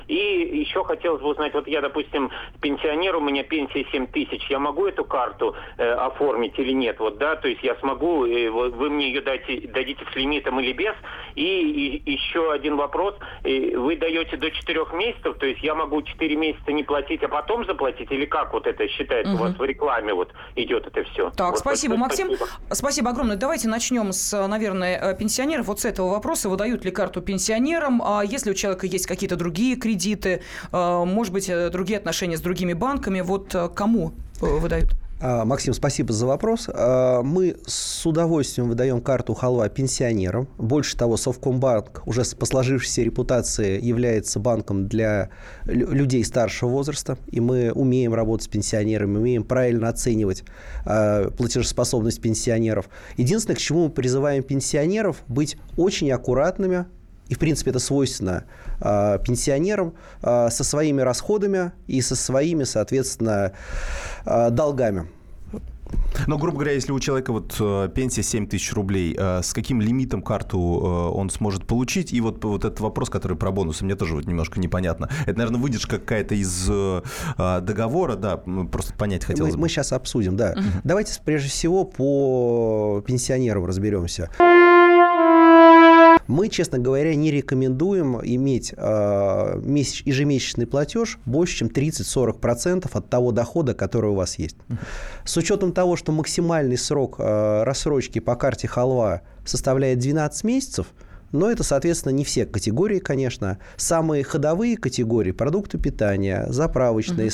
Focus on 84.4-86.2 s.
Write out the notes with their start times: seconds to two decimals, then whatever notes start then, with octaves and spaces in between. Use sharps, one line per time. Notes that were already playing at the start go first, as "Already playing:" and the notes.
Already playing: F4
85.16 E4